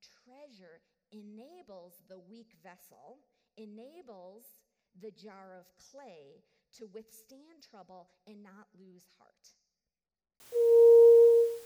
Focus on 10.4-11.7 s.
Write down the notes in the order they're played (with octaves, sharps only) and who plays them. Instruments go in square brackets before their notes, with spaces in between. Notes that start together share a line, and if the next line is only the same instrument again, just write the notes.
[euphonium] A#4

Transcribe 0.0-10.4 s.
treasure enables the weak vessel, enables the jar of clay to withstand trouble and not lose heart.